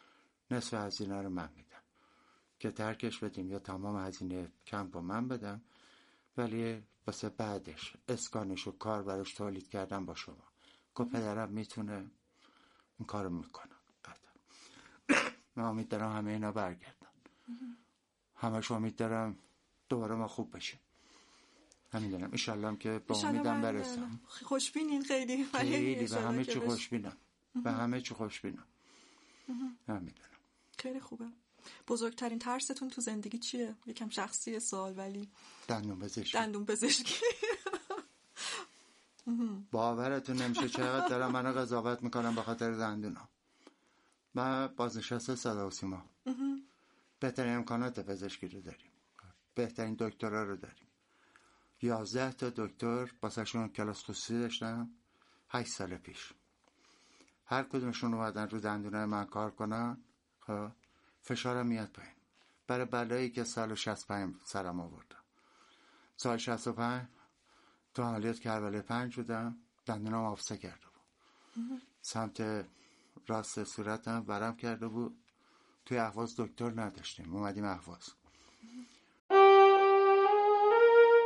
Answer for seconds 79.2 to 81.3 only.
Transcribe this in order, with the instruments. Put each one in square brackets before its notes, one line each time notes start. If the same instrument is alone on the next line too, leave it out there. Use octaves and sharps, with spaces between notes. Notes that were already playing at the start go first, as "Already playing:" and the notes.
[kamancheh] G4
G4
G#4
A#4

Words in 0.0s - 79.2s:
نصف هزینه رو من میدم. که ترکش بدیم یا تمام هزینه کمپ رو من بدم ولی واسه بعدش اسکانش و کار براش تولید کردم با شما. گفت پدرم می‌تونه این کارو می‌کنم من امید دارم همه اینا برگردن. همش امید دارم دوباره ما خوب بشیم. همین دارم. ایشالله هم که با امیدم برسم. خوشبینین خیلی. خیلی. به همه چی خوشبینم. به همه چی خوشبینم. همین دارم. خیلی خوبه. بزرگترین ترستون تو زندگی چیه؟ یکم شخصی سوال ولی دندون پزشکی. دندون پزشکی. باورتون نمیشه چقدر دارم منو قضاوت می‌کنم به خاطر دندونا. من بازنشسته صدا و سیما بهترین امکانات پزشکی رو داریم. بهترین دکترا رو داریم. یازده تا دکتر باسهشون کلاس خصوصی داشتم. هشت سال پیش. هر کدومشون اومدن رو دندونای من کار کنن. فشارم میاد پایین. برای بلایی که سال 65 سرم آوردم سال 65 تو عملیات کربلای پنج بودم دندونم آفسه کرده بود. سمت راست صورتم ورم کرده بود. توی احواز دکتر نداشتیم اومدیم احواز.